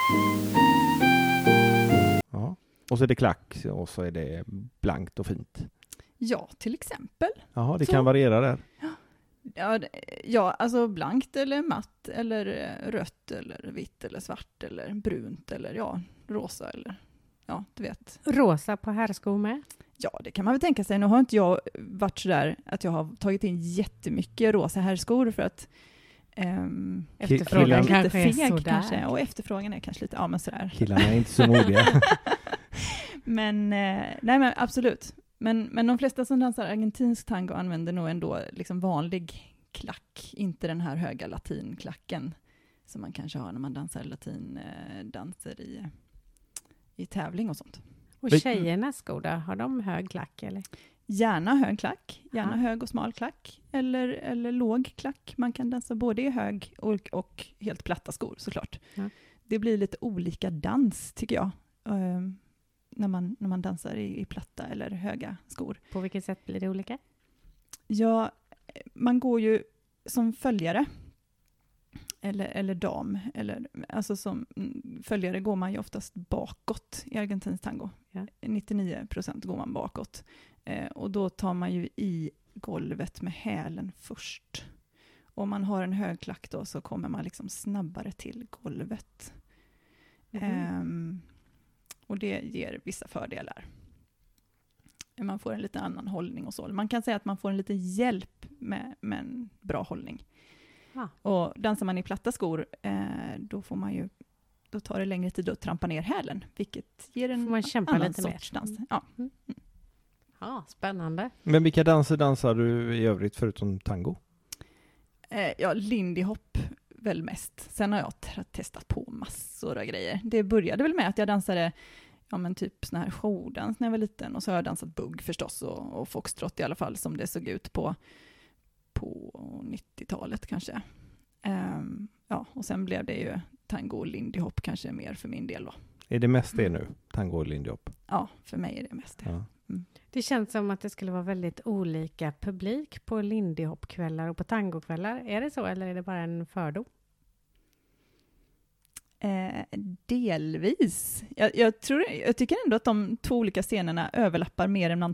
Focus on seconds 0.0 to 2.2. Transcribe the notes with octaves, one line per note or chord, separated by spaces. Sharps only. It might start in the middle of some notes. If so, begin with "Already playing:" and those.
Already playing: C6
G#2 G3 A#3 D#4
F2 D#3 A#3 C#4 A#5
C3 F3 C4 G5
A#2 G3 A#3 F4 A#4 G5
G1 G2 F3 G#3 F5